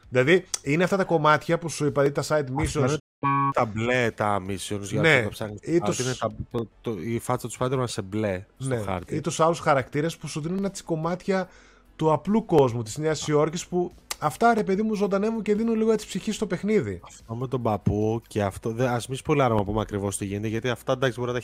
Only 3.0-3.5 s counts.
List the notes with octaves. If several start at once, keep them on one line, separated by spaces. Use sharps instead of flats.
C#3